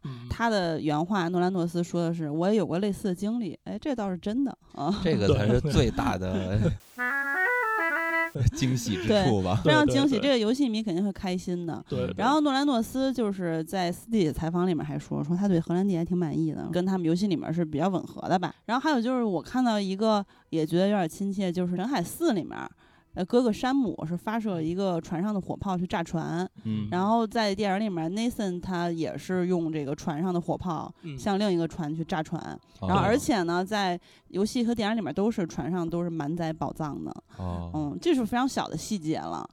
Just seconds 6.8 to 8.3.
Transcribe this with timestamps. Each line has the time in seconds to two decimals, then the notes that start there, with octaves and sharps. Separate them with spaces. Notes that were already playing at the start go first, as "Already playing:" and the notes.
6.99 B3
7.10 C#4
7.23 C#4
7.35 F#4
7.46 B4
7.63 A4
7.79 E4
7.91 D4
7.96 E4
8.11 E4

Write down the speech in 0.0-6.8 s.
嗯，他的原话，诺兰诺斯说的是：“我也有过类似的经历。”哎，这倒是真的啊，这个才是最大的